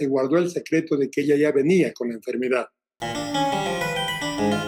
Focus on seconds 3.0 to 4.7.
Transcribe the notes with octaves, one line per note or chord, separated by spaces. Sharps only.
A#2
D4
C#4
G3
F3
B4
G5
B5
D4
G#2
F4